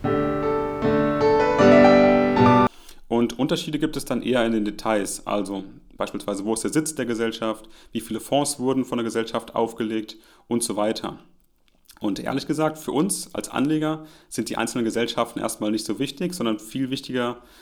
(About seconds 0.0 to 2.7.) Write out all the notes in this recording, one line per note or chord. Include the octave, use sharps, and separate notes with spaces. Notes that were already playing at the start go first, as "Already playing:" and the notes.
D3 A3 G4
A4
D3 A3
A4
B4
D3 G3 B3 D5
E5
G5
B2 G3 B3 A5
D6